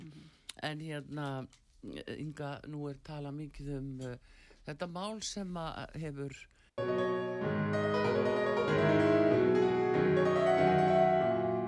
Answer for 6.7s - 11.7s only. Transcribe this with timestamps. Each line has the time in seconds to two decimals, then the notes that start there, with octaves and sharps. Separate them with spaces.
6.78 B2 F#3 C#5
6.88 D#5
6.98 C#5
7.41 G#2 D#3 G#3
7.73 D#5
7.83 D#5
7.94 B4
8.04 B2 G#3 A#4
8.15 C#5
8.25 D#5
8.36 D#5
8.46 C#5
8.57 A#4
8.68 G#2 D#3 G#3 G#4
8.78 E4
8.89 D#4
9.00 E4
9.31 B2 F#3
9.55 G#4
9.62 F#4
9.94 F#2 D#3 F#3
10.17 C#5
10.25 D#5
10.36 E5
10.46 F#5
10.57 F#2 D#3 F#3 F#5
10.67 G#5
10.78 F#5
10.88 E5
10.97 F#5
11.21 A#2 F#3